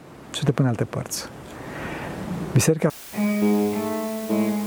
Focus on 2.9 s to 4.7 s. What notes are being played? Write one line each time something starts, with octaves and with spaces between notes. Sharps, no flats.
G#3
G#2
A3
A2 G#3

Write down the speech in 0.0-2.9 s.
se uite până alte părți. Biserica